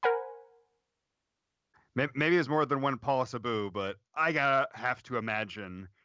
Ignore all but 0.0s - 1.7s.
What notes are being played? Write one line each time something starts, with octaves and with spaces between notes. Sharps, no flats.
A#4 C5 F#5 G#5 B5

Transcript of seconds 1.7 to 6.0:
maybe there's more than one Paul Sabu, but I gotta have to imagine